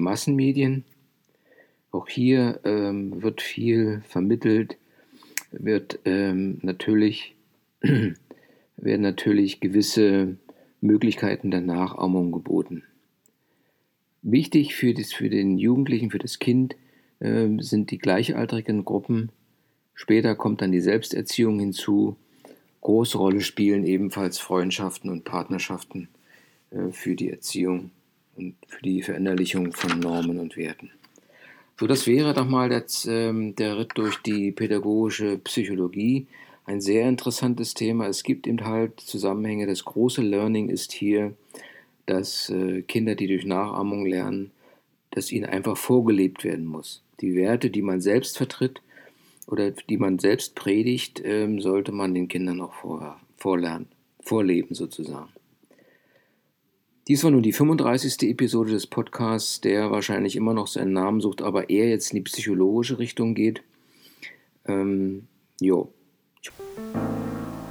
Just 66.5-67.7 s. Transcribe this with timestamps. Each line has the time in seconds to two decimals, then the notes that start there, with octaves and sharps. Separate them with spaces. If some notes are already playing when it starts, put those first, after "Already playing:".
66.59 G4
66.77 A3 A4
66.94 A1 A2 A3 A#3 C4 D#4 A#4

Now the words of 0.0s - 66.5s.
Massenmedien. Auch hier ähm, wird viel vermittelt, wird ähm, natürlich, werden natürlich gewisse Möglichkeiten der Nachahmung geboten. Wichtig für, das, für den Jugendlichen, für das Kind äh, sind die gleichaltrigen Gruppen, Später kommt dann die Selbsterziehung hinzu große Rolle spielen ebenfalls Freundschaften und Partnerschaften äh, für die Erziehung und für die Verinnerlichung von Normen und Werten. So, das wäre nochmal der, ähm, der Ritt durch die pädagogische Psychologie. Ein sehr interessantes Thema. Es gibt eben halt Zusammenhänge. Das große Learning ist hier, dass äh, Kinder, die durch Nachahmung lernen, dass ihnen einfach vorgelebt werden muss. Die Werte, die man selbst vertritt oder die man selbst predigt, ähm, sollte man den Kindern auch vor, vorlernen, vorleben sozusagen. Dies war nun die 35. Episode des Podcasts, der wahrscheinlich immer noch seinen Namen sucht, aber eher jetzt in die psychologische Richtung geht. Ähm, jo, ich